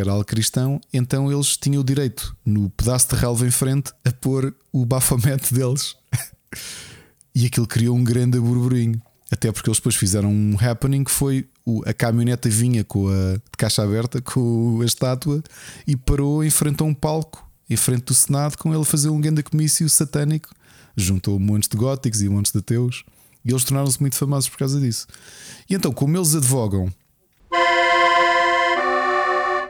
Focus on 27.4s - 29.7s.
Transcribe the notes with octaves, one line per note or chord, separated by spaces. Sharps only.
F4 C5 B5 C6
C4 F#4 D5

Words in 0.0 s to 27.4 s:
era algo cristão, então eles tinham o direito, no pedaço de relva em frente, a pôr o bafamete deles. E aquilo criou um grande burburinho. Até porque eles depois fizeram um happening que foi a caminhoneta vinha com a de caixa aberta com a estátua e parou em frente a um palco, em frente do Senado, com ele a fazer um grande comício satânico. Juntou um monte de góticos e um monte de ateus. E eles tornaram-se muito famosos por causa disso. E então, como eles advogam,